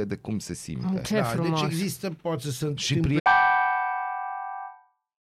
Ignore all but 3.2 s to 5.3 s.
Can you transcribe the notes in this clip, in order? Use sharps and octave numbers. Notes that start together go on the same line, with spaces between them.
F#5 G5 A5 B5 D6 G6